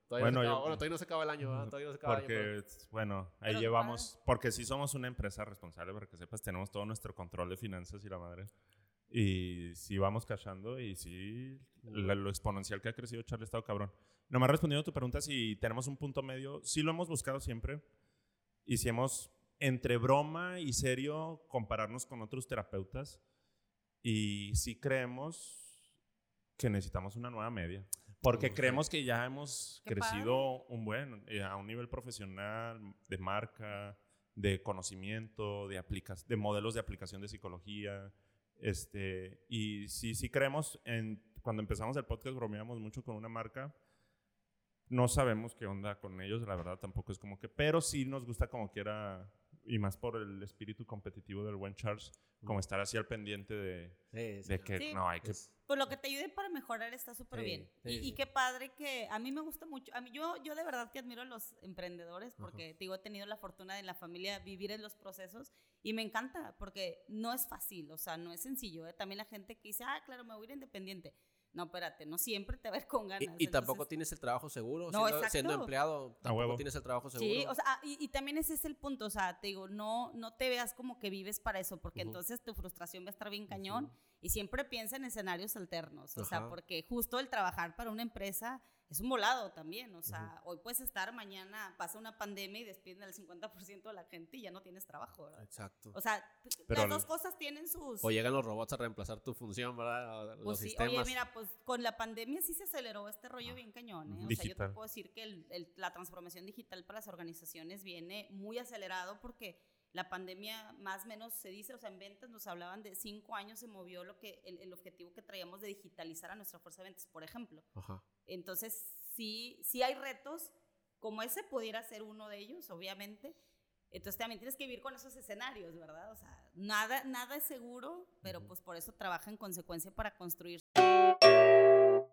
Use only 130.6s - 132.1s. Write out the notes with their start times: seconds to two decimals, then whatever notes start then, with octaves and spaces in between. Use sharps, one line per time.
130.76 G3 F#4
131.22 A#2 G4 C#5 E5